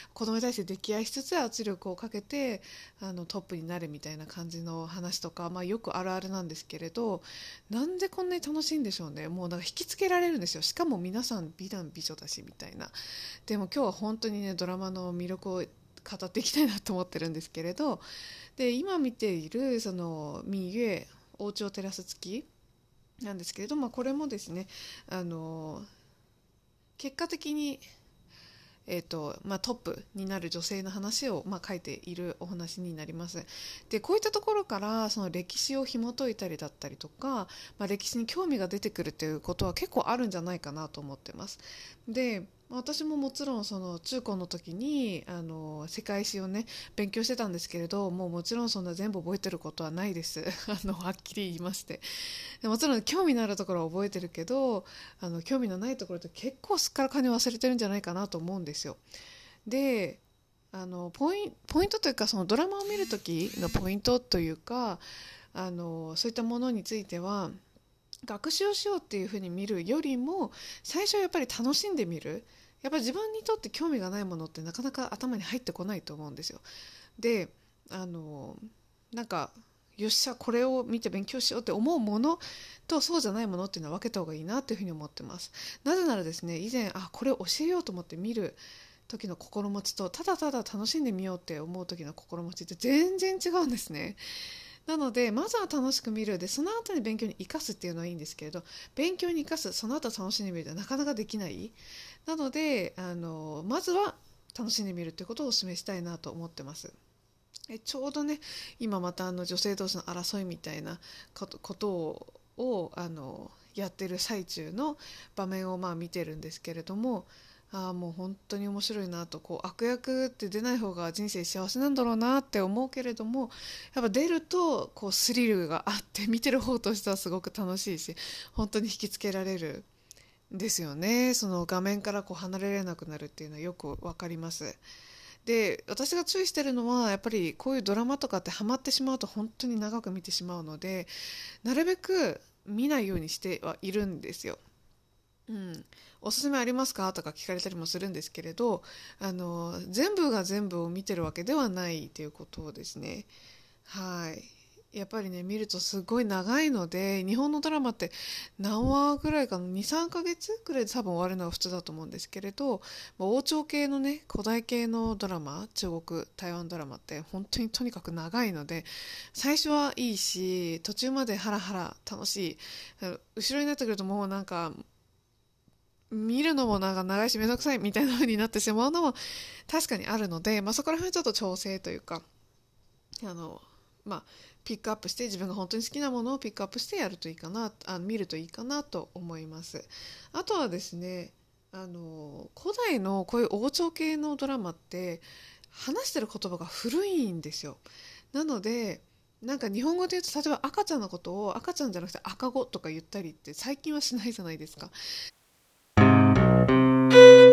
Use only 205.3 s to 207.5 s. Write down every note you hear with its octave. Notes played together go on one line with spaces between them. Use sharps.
G#2 C3
B1
C3
B4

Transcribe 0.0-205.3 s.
子供に対して溺愛しつつ圧力をかけてあのトップになるみたいな感じの話とか、まあ、よくあるあるなんですけれどなんでこんなに楽しいんでしょうね。もうなんか引きつけられるんですよ。しかも皆さん美男美女だしみたいな。でも今日は本当にねドラマの魅力を語っていきたいなと思ってるんですけれどで今見ているその「ミユエ王朝テラス付き」なんですけれど、まあ、これもですねあの結果的に、えーとまあ、トップになる女性の話を、まあ、書いているお話になります。でこういったところからその歴史を紐解いたりだったりとか、まあ、歴史に興味が出てくるということは結構あるんじゃないかなと思ってます。で私ももちろんその中高の時にあの世界史をね勉強してたんですけれどもうもちろんそんな全部覚えてることはないです。あのはっきり言いまして。もちろん興味のあるところは覚えてるけどあの興味のないところって結構すっからかに忘れてるんじゃないかなと思うんですよ。であのポイポイントというかそのドラマを見る時のポイントというかあのそういったものについては学習をしようっていうふうに見るよりも最初はやっぱり楽しんでみるやっぱ自分にとって興味がないものってなかなか頭に入ってこないと思うんですよ。であのなんかよっしゃこれを見て勉強しようって思うものとそうじゃないものっていうのは分けた方がいいなっていうふうに思ってます。なぜならですね以前あこれを教えようと思って見る時の心持ちとただただ楽しんでみようって思う時の心持ちって全然違うんですね。なのでまずは楽しく見る。でその後に勉強に生かすっていうのはいいんですけれど勉強に生かすその後楽しんでみるってなかなかできない。なのであのまずは楽しんでみるってことをお勧めしたいなと思ってます。えちょうどね今またあの女性同士の争いみたいなことををあのやってる最中の場面をまあ見てるんですけれどもああもう本当に面白いなとこう悪役って出ない方が人生幸せなんだろうなって思うけれどもやっぱ出るとこうスリルがあって見てる方としてはすごく楽しいし本当に引きつけられるんですよねその画面からこう離れられなくなるっていうのはよく分かります。で私が注意してるのはやっぱりこういうドラマとかってハマってしまうと本当に長く見てしまうのでなるべく見ないようにしてはいるんですよ。うん、おすすめありますか？とか聞かれたりもするんですけれどあの全部が全部を見てるわけではないということですね。はいやっぱりね見るとすごい長いので日本のドラマって 何話ぐらいかな？23ヶ月ぐらいで多分終わるのが普通だと思うんですけれど、王朝系のね古代系のドラマ中国台湾ドラマって本当にとにかく長いので最初はいいし途中までハラハラ楽しい。後ろになってくるともうなんか見るのもなんか長いしめんどくさいみたいな風になってしまうのも確かにあるので、まあ、そこら辺ちょっと調整というか、あの、まあ、ピックアップして自分が本当に好きなものをピックアップしてやるといいかなあ見るといいかなと思います。あとはですねあの古代のこういう王朝系のドラマって話してる言葉が古いんですよ。なのでなんか日本語で言うと例えば赤ちゃんのことを赤ちゃんじゃなくて赤子とか言ったりって最近はしないじゃないですか。